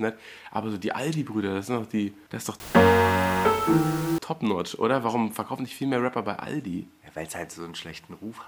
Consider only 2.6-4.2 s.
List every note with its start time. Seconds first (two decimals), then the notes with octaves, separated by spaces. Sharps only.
2.75 F#2 A#3 C#5
3.45 A4 E6
3.67 D#3 E3